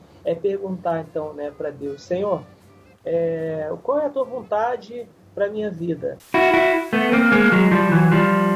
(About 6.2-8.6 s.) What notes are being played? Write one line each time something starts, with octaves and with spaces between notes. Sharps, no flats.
E4 F#4
E4 F#4
A3 B3
A#3 C4
G#3 A#3
F#3 G#3
F3 G3
E3 F#3
F3 G3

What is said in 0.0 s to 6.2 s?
é perguntar então, né, para Deus, Senhor, é, qual é a tua vontade para minha vida.